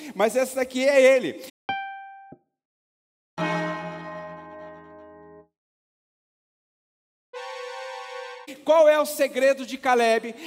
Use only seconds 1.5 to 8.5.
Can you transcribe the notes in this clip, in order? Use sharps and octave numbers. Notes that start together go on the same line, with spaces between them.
G5
E2 G#3 D#4
B4 C5 G5 A5 A#5 C#6